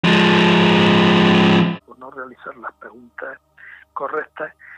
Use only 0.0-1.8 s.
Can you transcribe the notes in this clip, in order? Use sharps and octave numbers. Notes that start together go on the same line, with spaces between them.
F3 G#3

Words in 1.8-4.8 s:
por no realizar las preguntas correctas,